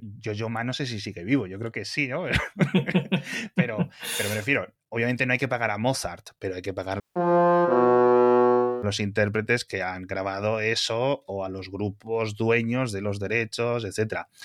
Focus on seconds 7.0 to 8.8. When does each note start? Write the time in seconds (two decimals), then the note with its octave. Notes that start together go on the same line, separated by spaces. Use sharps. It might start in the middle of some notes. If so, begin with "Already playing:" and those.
7.17 F3
7.68 B2